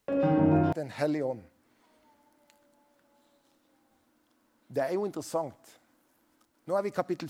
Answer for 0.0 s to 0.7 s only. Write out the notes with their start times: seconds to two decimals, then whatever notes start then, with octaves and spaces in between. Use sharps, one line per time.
0.08 C#4
0.23 D#3
0.37 F#2
0.51 F4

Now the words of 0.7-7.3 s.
Den hellige ånd. Det er jo interessant. Nå er vi i kapittel